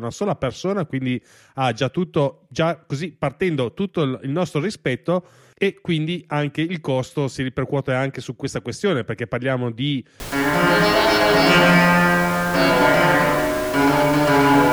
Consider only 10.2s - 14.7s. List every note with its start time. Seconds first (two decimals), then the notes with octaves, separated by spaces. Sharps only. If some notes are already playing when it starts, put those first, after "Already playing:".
10.32 C#3
10.43 D3
10.54 F2 F3
10.67 G#2 G#3
10.80 G#2 G#3
10.94 A2 A3
11.07 G#2 G#3
11.20 G#2 G#3
11.33 F#2 F#3
11.47 F2 F3
11.60 F2 F3
12.54 F#2 F#3
12.66 B2
12.80 D3
12.94 F2 F3
13.08 D3
13.21 B2
13.74 C#3
13.87 D3
14.14 D3
14.27 C#3
14.40 C#3
14.54 B2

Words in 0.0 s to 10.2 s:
una sola persona, quindi ha già tutto, già così partendo tutto il nostro rispetto e quindi anche il costo si ripercuote anche su questa questione perché parliamo di